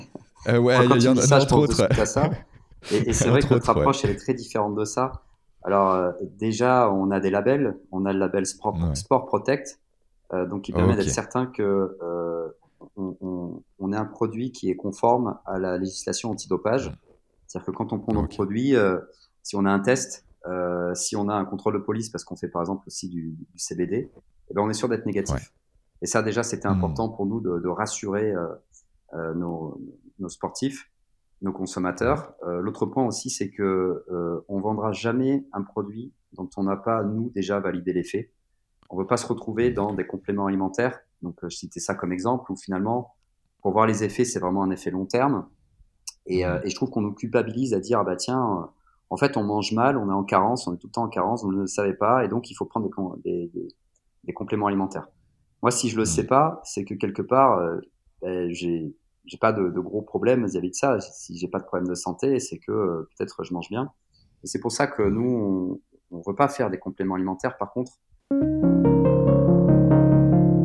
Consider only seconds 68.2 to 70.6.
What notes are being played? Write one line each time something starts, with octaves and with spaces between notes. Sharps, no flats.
C#4
C#2 D#4
F3 C#4
C#2 A#4
C#3 C5
C#2 C#5
F3
C#2 D#4
C#3 D#4
C#2 D#4
F3 F4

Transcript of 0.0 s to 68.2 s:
Euh, ouais, il y, en a entre autres. Ça. Et, c'est vrai que notre approche elle est très différente de ça. Alors euh, déjà, on a des labels. On a le label Sport, Sport Protect, euh, donc qui permet d'être certain que euh, on, on, on, est un produit qui est conforme à la législation antidopage. C'est-à-dire que quand on prend notre produit, euh, si on a un test, si on a un contrôle de police, parce qu'on fait par exemple aussi du, du CBD, eh ben on est sûr d'être négatif. Et ça déjà, c'était hmm. important pour nous de, de rassurer nos, nos sportifs. nos consommateurs. Euh, l'autre point aussi, c'est que euh, on vendra jamais un produit dont on n'a pas nous déjà validé l'effet. On veut pas se retrouver dans des compléments alimentaires. Donc, je citais ça comme exemple où finalement, pour voir les effets, c'est vraiment un effet long terme. Et, et je trouve qu'on nous culpabilise à dire, ah bah tiens, en fait, on mange mal, on est en carence, on est tout le temps en carence, on ne le savait pas, et donc il faut prendre des, des, des, compléments alimentaires. Moi, si je le sais pas, c'est que quelque part, euh, ben, j'ai j'ai pas de, de, gros problèmes vis-à-vis de ça. Si j'ai pas de problème de santé, c'est que euh, peut-être je mange bien. Et c'est pour ça que nous, on, on veut pas faire des compléments alimentaires. Par contre,